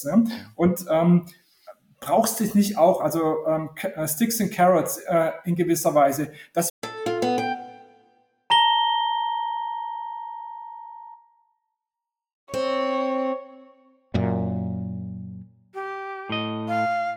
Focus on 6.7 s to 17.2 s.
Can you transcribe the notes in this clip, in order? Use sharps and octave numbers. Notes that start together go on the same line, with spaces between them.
A4
F4
B3
G5
A5 A#5 A#6 G7
C4 C#5
F#2 A#2
G4
A2 D#5
F5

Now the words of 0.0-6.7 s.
Ja. Und ähm, brauchst du nicht auch, also ähm, äh, Sticks and Carrots äh, in gewisser Weise, dass